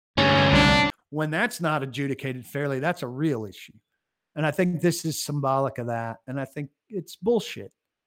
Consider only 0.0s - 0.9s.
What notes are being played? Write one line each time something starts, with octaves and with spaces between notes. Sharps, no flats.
D2 G2 C#4
C2 D4